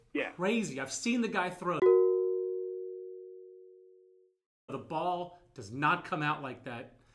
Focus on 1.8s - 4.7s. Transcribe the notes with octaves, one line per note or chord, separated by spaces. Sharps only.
F#4 A#4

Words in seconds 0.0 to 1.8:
Yeah. crazy. I've seen the guy throw.